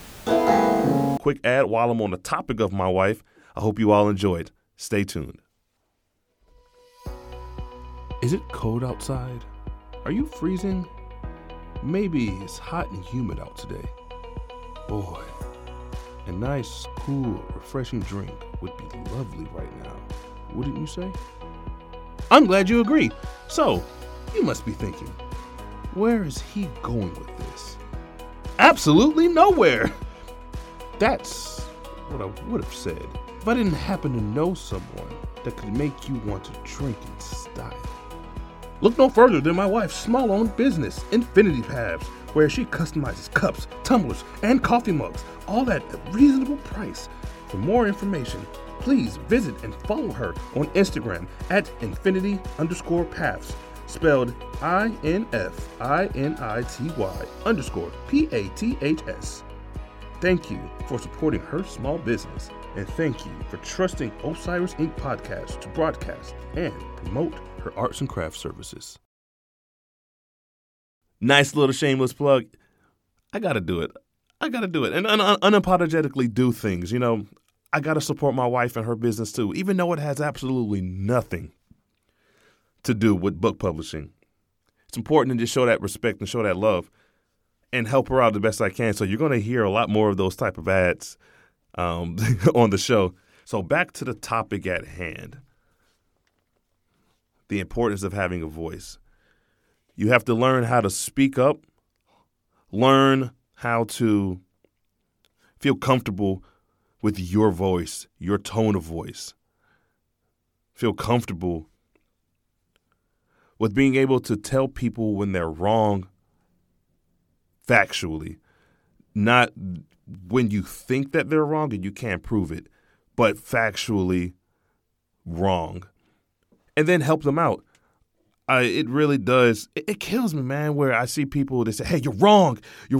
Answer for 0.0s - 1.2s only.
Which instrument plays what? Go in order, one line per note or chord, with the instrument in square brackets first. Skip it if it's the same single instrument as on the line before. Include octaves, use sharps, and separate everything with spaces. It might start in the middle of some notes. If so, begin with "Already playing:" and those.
[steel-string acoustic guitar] B3 E4 C5 [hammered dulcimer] A4 B4 F5
[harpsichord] D2 G2 [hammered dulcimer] A#3 [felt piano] G5 G#5
[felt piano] C#3 C4 C#4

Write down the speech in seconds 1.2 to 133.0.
quick ad while I'm on the topic of my wife. I hope you all enjoyed. Stay tuned. Is it cold outside? Are you freezing? Maybe it's hot and humid out today. Boy, a nice, cool, refreshing drink would be lovely right now, wouldn't you say? I'm glad you agree. So, you must be thinking, where is he going with this? Absolutely nowhere. That's what I would have said if I didn't happen to know someone that could make you want to drink in style. Look no further than my wife's small owned business, Infinity Paths, where she customizes cups, tumblers, and coffee mugs, all at a reasonable price. For more information, please visit and follow her on Instagram at infinity underscore paths, spelled I N F I N I T Y underscore P A T H S. Thank you for supporting her small business, and thank you for trusting O'Cyrus Ink podcast to broadcast and promote her arts and craft services. Nice little shameless plug. I gotta do it. I gotta do it and un- un- unapologetically do things. You know, I gotta support my wife and her business too, even though it has absolutely nothing to do with book publishing. It's important to just show that respect and show that love and help her out the best I can. So you're going to hear a lot more of those type of ads um, on the show. So back to the topic at hand: the importance of having a voice. You have to learn how to speak up, learn how to feel comfortable with your voice, your tone of voice. Feel comfortable with being able to tell people when they're wrong factually, not when you think that they're wrong and you can't prove it, but factually wrong. And then help them out. Uh, it really does. It, it, kills me, man, where I see people that say, hey, you're wrong. You're